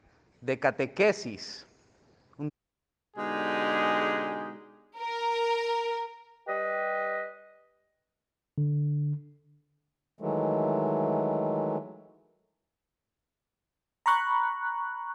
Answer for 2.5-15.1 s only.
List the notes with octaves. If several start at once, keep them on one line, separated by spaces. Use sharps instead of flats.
B2 D3 G#3 D#4 G4 G#4
A#4
G3 G4 B4 D#5
D3
D#3 E3 F#3 G#3 A3
A#5 B5 C#6 F#6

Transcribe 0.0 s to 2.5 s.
de catequesis, un